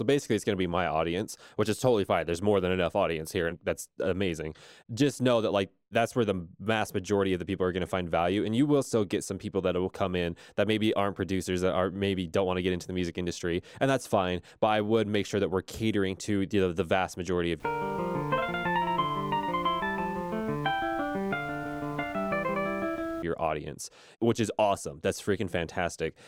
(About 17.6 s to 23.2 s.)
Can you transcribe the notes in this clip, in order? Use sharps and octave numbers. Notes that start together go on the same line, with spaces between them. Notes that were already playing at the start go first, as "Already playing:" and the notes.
D3 A#4
G3
F3
D3
A#3 C5
E5
F5
F3
F5
F3 A5
A#5
E4
A#5
D3 C6
G3
D4 A#5
A#5
F3
C6
E4 C6
G3 A5
F3 A5
F3
A3
D3
E4 G5
E4
D4
G3
D3 F5
D4
D3
D3
D4 F5
G3 E5
E3 D5
G3 C5
D5
E4
E4
E4